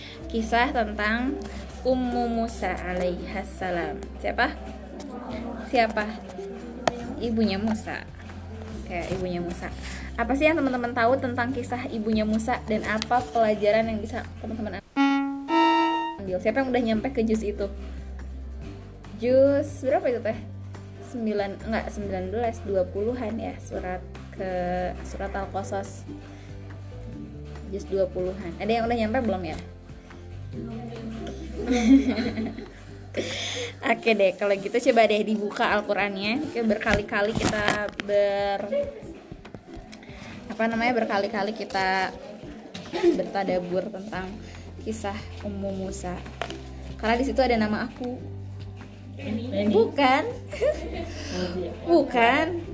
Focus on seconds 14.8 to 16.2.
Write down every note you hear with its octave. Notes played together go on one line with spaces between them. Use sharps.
C#4
E4 A#5